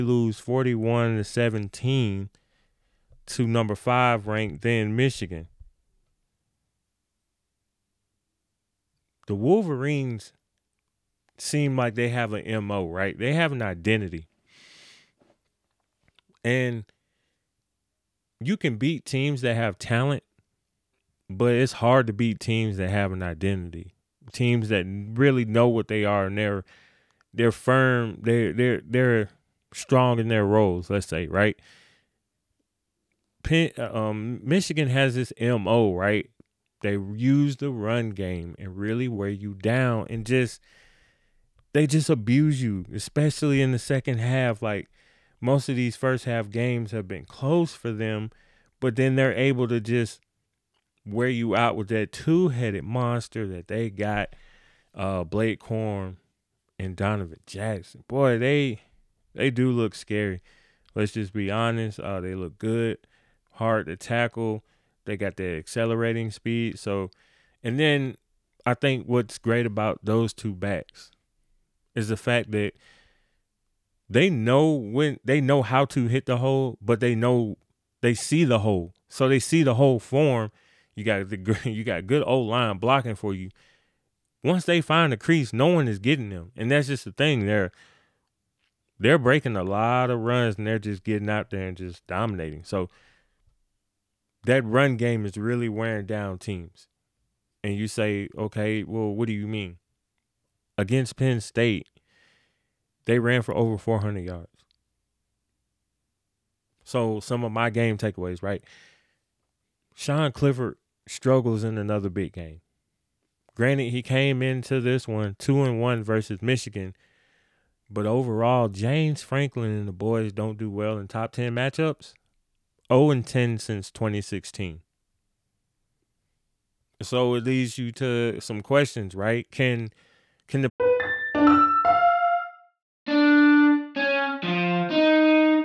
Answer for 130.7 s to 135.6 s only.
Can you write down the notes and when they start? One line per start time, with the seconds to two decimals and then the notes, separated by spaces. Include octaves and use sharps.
130.80 B4
131.00 A6
131.35 D4
131.47 E6
131.85 F5
133.08 D4
133.96 C#4
134.43 F3
134.91 D#4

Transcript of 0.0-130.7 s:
lose 41 to 17 to number five ranked then Michigan. The Wolverines seem like they have an MO, right? They have an identity. And you can beat teams that have talent, but it's hard to beat teams that have an identity. teams that really know what they are and they're they're firm, they're they're they're strong in their roles, let's say, right? Penn, um, Michigan has this MO, right? They use the run game and really wear you down and just they just abuse you, especially in the second half. Like most of these first half games have been close for them, but then they're able to just wear you out with that two headed monster that they got, uh, Blake Corum and Donovan Jackson. Boy, they they do look scary. Let's just be honest. Uh, they look good, hard to tackle. They got the accelerating speed. So, and then I think what's great about those two backs is the fact that they know when they know how to hit the hole, but they know they see the hole. So they see the whole form. You got the you got good old line blocking for you. Once they find the crease, no one is getting them, and that's just the thing. They're they're breaking a lot of runs, and they're just getting out there and just dominating. So that run game is really wearing down teams. And you say, okay, well, what do you mean? Against Penn State, they ran for over 400 yards. So some of my game takeaways, right? Sean Clifford struggles in another big game. Granted, he came into this one two and one versus Michigan, but overall, James Franklin and the boys don't do well in top ten matchups. 0 and 10 since 2016. So it leads you to some questions, right? Can can the